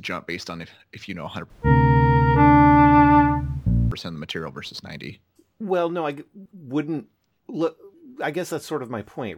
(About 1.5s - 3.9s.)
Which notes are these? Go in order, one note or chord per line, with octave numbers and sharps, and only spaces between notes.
D2 C3 A#4
D4
A#1